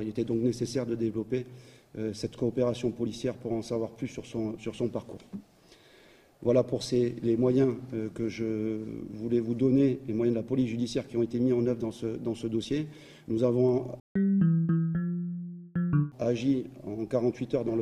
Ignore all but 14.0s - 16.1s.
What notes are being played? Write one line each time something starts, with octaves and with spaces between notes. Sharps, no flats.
G3
E3
E3
F3
F3
D3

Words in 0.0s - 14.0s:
Il était donc nécessaire de développer euh, cette coopération policière pour en savoir plus sur son parcours. Voilà pour les moyens euh, que je voulais vous donner, les moyens de la police judiciaire qui ont été mis en œuvre dans ce, dossier. Nous avons